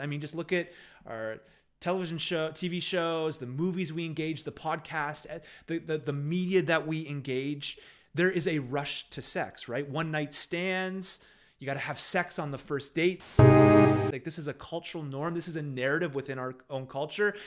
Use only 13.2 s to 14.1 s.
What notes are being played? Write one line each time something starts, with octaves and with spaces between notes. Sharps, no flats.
G#2 C3 G#3 B3 D#4 E4 G4